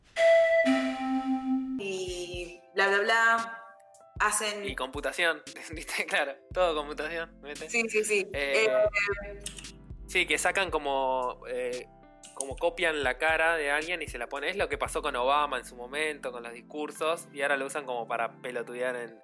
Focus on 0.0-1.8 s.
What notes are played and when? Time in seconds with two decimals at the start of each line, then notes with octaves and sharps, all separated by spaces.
0.17 E5
0.65 C4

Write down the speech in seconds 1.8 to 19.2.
y bla bla bla. Hacen. Y computación, ¿viste? Claro, todo computación. ¿viste? Sí, sí, sí. Eh, Eh, Sí, que sacan como. eh, como copian la cara de alguien y se la ponen. Es lo que pasó con Obama en su momento, con los discursos, y ahora lo usan como para pelotudear en,